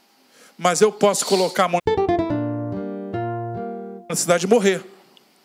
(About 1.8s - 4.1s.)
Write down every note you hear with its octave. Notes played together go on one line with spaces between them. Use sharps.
A4
G4
F4
E4
A#2 D4
G3 A#3
A#2 F4
G3 A#3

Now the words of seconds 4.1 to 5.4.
na cidade e morrer.